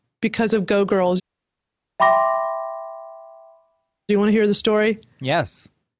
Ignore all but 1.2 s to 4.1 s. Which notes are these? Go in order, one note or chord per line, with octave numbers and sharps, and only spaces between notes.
E5 G5 B5 C6 D6 A#6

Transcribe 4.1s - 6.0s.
You want to hear the story? yes.